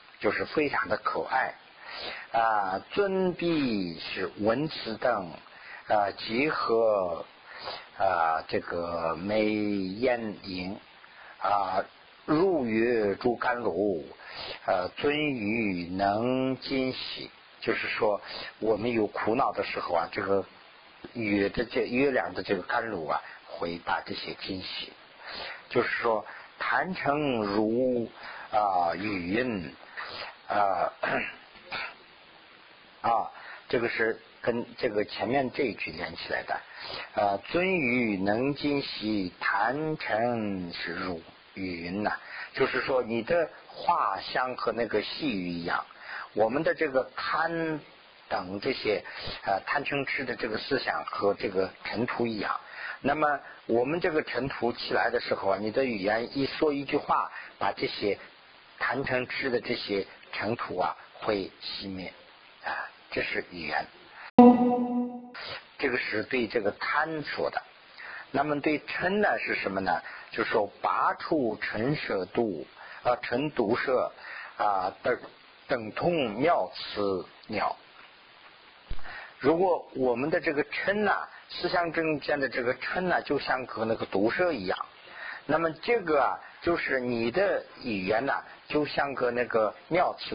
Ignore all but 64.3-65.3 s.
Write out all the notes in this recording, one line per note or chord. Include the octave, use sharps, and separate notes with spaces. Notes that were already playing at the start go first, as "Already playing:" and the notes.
B3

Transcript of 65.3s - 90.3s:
这个是对这个贪说的。那么对嗔呢是什么呢？就是说拔除尘舍度。啊，成毒舍啊，等等同妙词鸟。如果我们的这个嗔呐，思想中间的这个嗔呐，就像和那个毒蛇一样，那么这个啊，就是你的语言呐，就像个那个妙词。